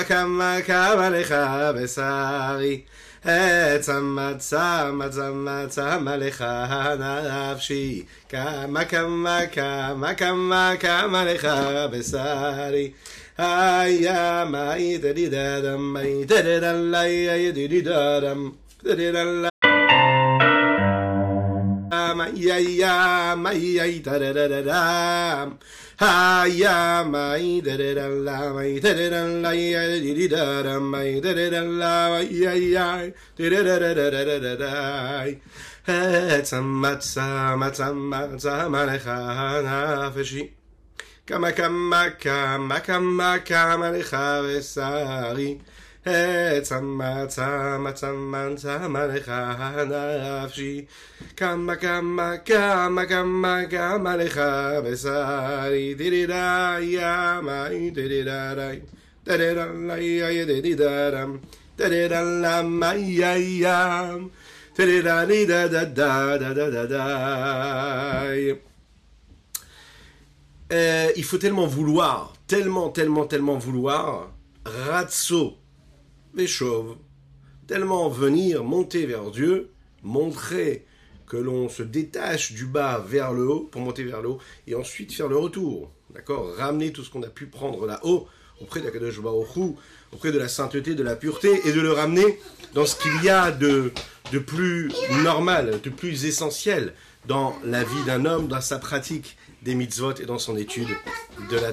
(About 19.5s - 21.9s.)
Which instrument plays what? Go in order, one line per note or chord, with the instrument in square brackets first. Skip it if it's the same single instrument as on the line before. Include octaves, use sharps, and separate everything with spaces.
[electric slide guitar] D4 B4
C3 D#3 C5 A5 A#5
D4 A#4 B4 E5
G2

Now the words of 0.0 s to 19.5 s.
כמה כמה לך בשרי צמצה מצמצה מלך נפשי כמה כמה כמה